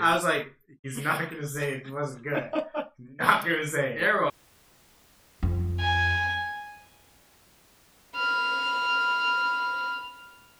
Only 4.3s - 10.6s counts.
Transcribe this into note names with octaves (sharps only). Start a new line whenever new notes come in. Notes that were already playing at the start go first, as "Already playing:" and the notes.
F2
G#5
B5 F6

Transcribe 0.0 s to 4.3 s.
I was like, he's not gonna say it wasn't good. not gonna say it. Arrow.